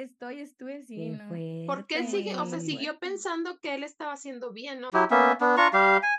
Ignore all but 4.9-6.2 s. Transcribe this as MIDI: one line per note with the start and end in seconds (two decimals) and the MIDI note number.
4.94 5.04 54
4.94 5.04 64
4.94 5.04 67
5.11 5.32 58
5.11 5.32 59
5.11 5.32 61
5.11 5.32 76
5.41 5.56 59
5.41 5.56 62
5.57 5.68 62
5.57 5.68 65
5.57 5.68 82
5.57 5.68 85
5.73 5.97 55
5.73 5.97 67
5.73 5.97 77
6.03 6.14 80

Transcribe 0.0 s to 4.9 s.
Estoy, estuve sí, ¿no? Porque él sigue, o sea, siguió pensando que él estaba haciendo bien, ¿no?